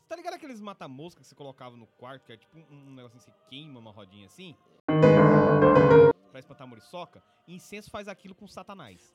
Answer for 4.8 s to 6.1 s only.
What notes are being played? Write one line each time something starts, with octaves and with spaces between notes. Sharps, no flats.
D#3
G#3 B4
G1
G1
G1
D2 C5
C#3 B4
C#3 A#4